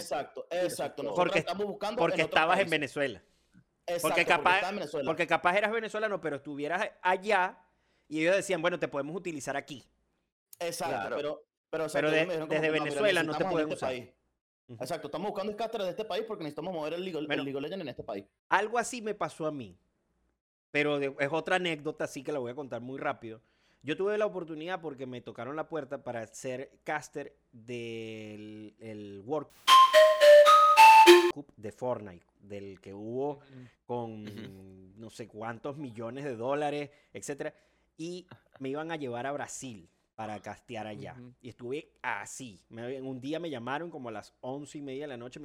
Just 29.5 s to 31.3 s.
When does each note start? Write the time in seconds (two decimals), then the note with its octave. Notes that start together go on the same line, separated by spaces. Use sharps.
29.68 C6
29.94 D#5
30.21 D5
30.46 D#6
30.77 A5
31.07 F4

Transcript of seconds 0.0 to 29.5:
Exacto, exacto. Nosotros Porque- estamos buscando Porque en estabas en. Venezuela. Exacto, Porque capaz, está en Venezuela. porque capaz eras venezolano, pero estuvieras allá y ellos decían, bueno, te podemos utilizar aquí. Exacto, Claro. pero, pero, de- desde que, Venezuela no te pueden este usar. país. Exacto, estamos buscando escáteres de este país porque necesitamos mover el League, el Bueno. League Legends en este país. Algo así me pasó a mí. Pero de- es otra anécdota, así que la voy a contar muy rápido. Yo tuve la oportunidad porque me tocaron la puerta para ser caster del el World